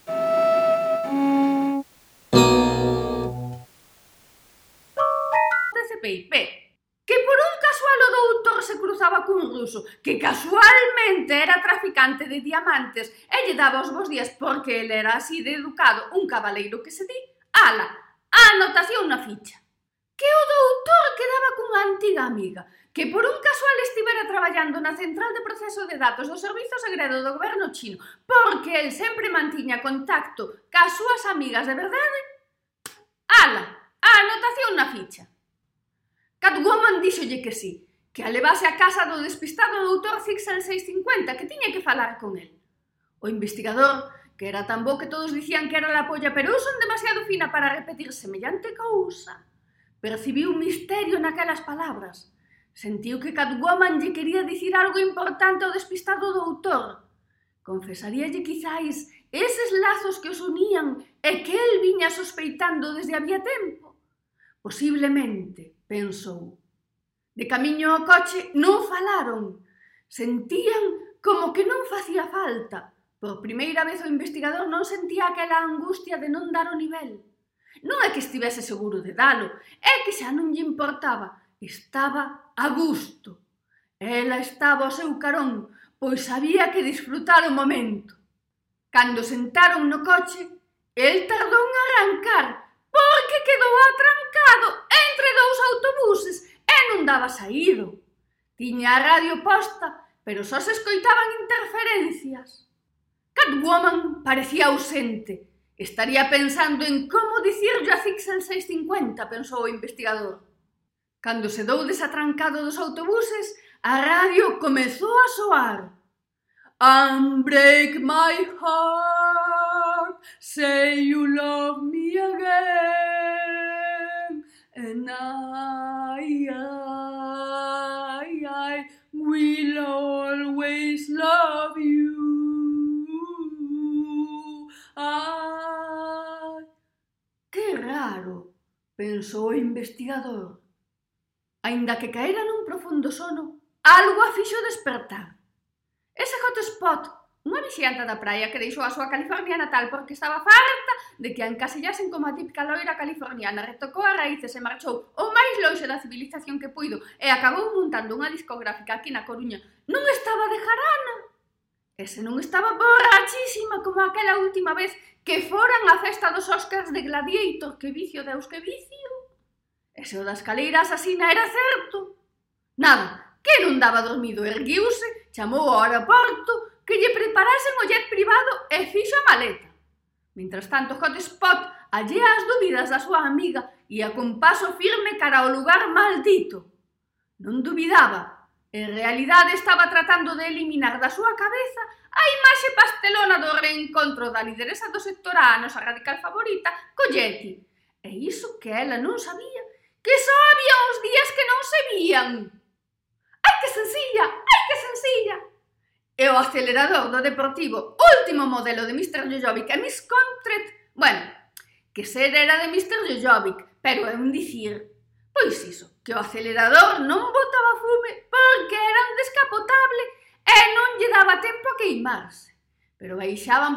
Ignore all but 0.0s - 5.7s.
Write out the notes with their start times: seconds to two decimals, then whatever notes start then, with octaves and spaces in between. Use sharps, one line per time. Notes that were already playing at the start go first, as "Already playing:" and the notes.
0.12 E5
1.07 C#4
2.33 B1 B2 A#3 D#6
4.97 C#5 D#5 C#6 D6 E6
5.32 D#5 A5 A#5 A#6 B6 D#7
5.51 F6 F#6 B6